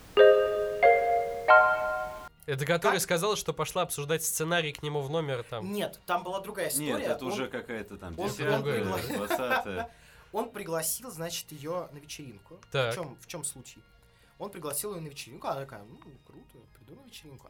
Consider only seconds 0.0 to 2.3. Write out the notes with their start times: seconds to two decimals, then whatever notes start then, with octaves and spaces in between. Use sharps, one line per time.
0.17 G#4 C5 D#5
0.83 A#4 C#5 F5
1.48 D#5 F#5 A5 C6 F6